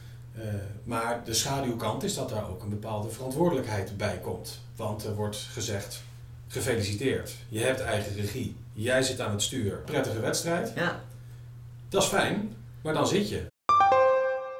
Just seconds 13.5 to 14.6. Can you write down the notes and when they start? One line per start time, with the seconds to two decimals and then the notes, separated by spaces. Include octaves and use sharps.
13.69 D6
13.80 G5
13.92 C5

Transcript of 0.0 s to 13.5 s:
Uh, maar de schaduwkant is dat daar ook een bepaalde verantwoordelijkheid bij komt. Want er wordt gezegd, gefeliciteerd, je hebt eigen regie, jij zit aan het stuur, prettige wedstrijd. Ja. Dat is fijn, maar dan zit je.